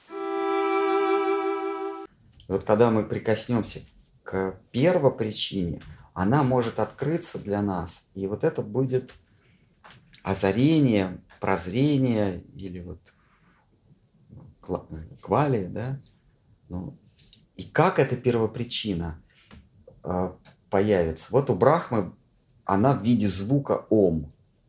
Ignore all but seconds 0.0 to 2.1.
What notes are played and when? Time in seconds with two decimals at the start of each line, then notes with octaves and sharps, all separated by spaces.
0.13 E4 G4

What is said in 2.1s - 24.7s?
Вот когда мы прикоснемся к первой причине, она может открыться для нас. И вот это будет озарение, прозрение или вот квали, да? Ну, и как эта первопричина э, появится? Вот у Брахмы она в виде звука ом